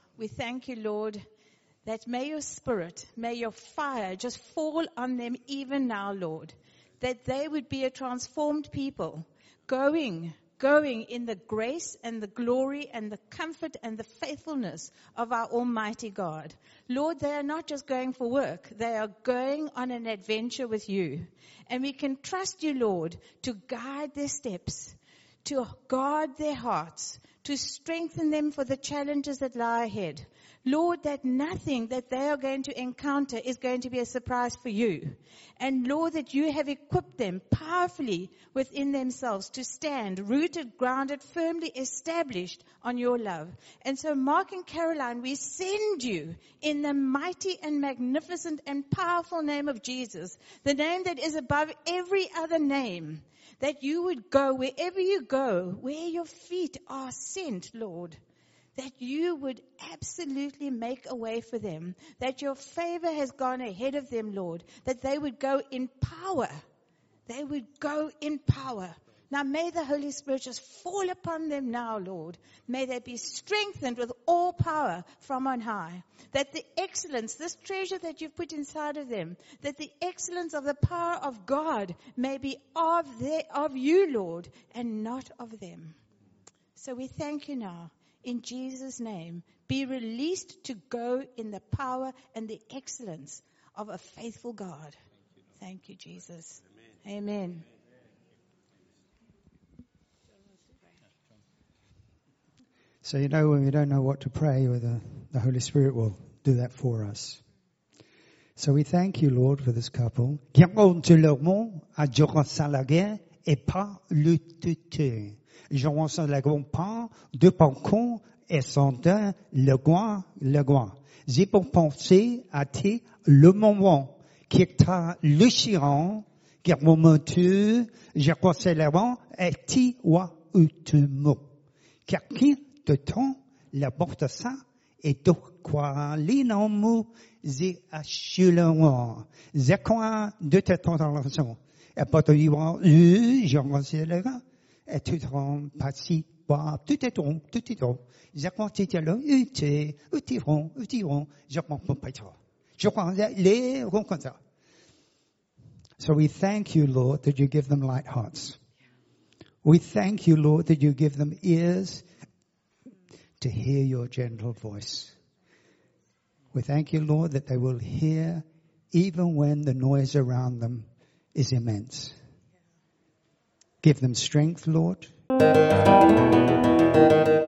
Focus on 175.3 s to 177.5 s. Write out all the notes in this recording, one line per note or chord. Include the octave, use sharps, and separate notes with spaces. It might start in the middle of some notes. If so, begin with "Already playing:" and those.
Already playing: C4
D#3
D#3
G2
E2 G3
E2
A3
B2
E2 B3
E2
B2
E2
D#3
D#3
D#3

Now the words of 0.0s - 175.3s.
We thank you, Lord, that may your spirit, may your fire just fall on them even now, Lord, that they would be a transformed people going, going in the grace and the glory and the comfort and the faithfulness of our Almighty God. Lord, they are not just going for work, they are going on an adventure with you. And we can trust you, Lord, to guide their steps, to guard their hearts, to strengthen them for the challenges that lie ahead. Lord, that nothing that they are going to encounter is going to be a surprise for you. And Lord, that you have equipped them powerfully within themselves to stand rooted, grounded, firmly established on your love. And so Mark and Caroline, we send you in the mighty and magnificent and powerful name of Jesus, the name that is above every other name, that you would go wherever you go, where your feet are sent, Lord that you would absolutely make a way for them, that your favor has gone ahead of them, Lord, that they would go in power. They would go in power. Now may the Holy Spirit just fall upon them now, Lord. May they be strengthened with all power from on high. That the excellence, this treasure that you've put inside of them, that the excellence of the power of God may be of, their, of you, Lord, and not of them. So we thank you now in Jesus' name be released to go in the power and the excellence of a faithful God. Thank you, Jesus. Amen. Amen. So you know when we don't know what to pray, the, the Holy Spirit will do that for us. So we thank you, Lord, for this couple. Jean la pas de pancon et sentin le goin, le goin. J'ai pour penser à ti le moment qui est le chiron, qui est moment tu, je crois c'est le vent, et ti wa utumo. Car qui de temps, la porte ça, et de quoi l'inamu, j'ai acheté le roi. J'ai quoi de ta tentation. Et pas de vivre, je crois c'est pas. Je crois les ça. So we thank you, Lord, that you give them light hearts. We thank you, Lord, that you give them ears to hear your gentle voice. We thank you, Lord, that they will hear even when the noise around them is immense. Give them strength, Lord,